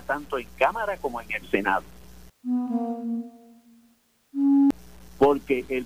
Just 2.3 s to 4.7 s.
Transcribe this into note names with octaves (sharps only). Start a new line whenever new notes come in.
B3
A#3
C#4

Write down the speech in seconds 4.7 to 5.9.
porque el